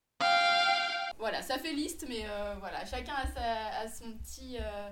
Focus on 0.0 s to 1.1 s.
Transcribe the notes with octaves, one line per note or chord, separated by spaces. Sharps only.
F5 G5